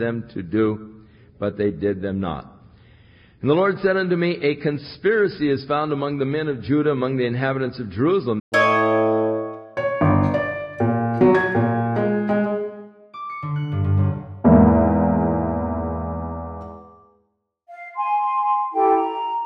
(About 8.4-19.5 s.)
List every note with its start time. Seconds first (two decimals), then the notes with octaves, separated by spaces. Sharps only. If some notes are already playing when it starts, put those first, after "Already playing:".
8.54 A2 E4 C#5 D#5
9.77 C#5
10.01 G1
10.34 D5
10.80 A#2
11.21 F#3
11.35 G#6
11.55 A#2
11.96 G#3
12.29 G#3
13.14 D6
13.30 C#7
13.42 D3
13.56 F#6
13.72 G2
13.84 G2
13.97 B1
14.44 E2 G#2 A#3 E4
17.67 F5
17.96 G#5 C6
18.73 E4 G4 A4 G5
18.96 A#5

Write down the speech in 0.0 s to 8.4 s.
them to do, but they did them not. And the Lord said unto me, A conspiracy is found among the men of Judah, among the inhabitants of Jerusalem.